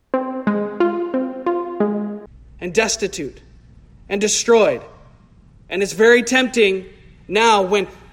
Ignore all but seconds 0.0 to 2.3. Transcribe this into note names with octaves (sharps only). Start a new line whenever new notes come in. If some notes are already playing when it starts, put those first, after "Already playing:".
C4
G#3
F4
C4
F4
G#3